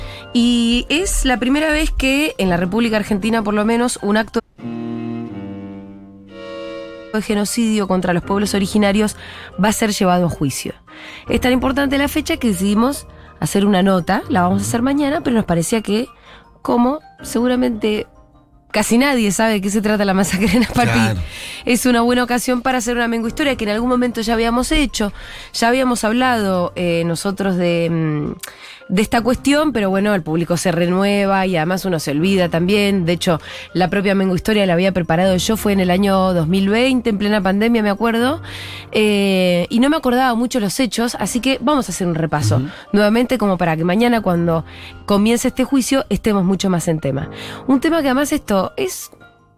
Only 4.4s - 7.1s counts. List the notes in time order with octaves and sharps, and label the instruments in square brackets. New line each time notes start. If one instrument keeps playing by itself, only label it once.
[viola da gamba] A#2 D#3
G2
E4 A#4 C#5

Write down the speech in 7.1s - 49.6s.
de genocidio contra los pueblos originarios va a ser llevado a juicio. Es tan importante la fecha que decidimos hacer una nota, la vamos a hacer mañana, pero nos parecía que, como seguramente casi nadie sabe de qué se trata la masacre de Napalpí, Claro. es una buena ocasión para hacer una mengo historia que en algún momento ya habíamos hecho, ya habíamos hablado eh, nosotros de, mm, de esta cuestión, pero bueno, el público se renueva y además uno se olvida también. De hecho, la propia mengo historia la había preparado yo, fue en el año 2020, en plena pandemia, me acuerdo, eh, y no me acordaba mucho los hechos, así que vamos a hacer un repaso nuevamente como para que mañana cuando comience este juicio estemos mucho más en tema. Un tema que además esto es